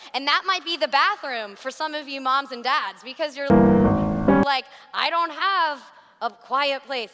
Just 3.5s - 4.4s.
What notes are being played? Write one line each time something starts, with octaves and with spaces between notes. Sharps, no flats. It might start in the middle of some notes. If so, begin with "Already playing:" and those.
Already playing: G1 G2 E3 A#3
G#1
G3 C#4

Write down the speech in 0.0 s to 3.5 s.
And that might be the bathroom for some of you moms and dads because you're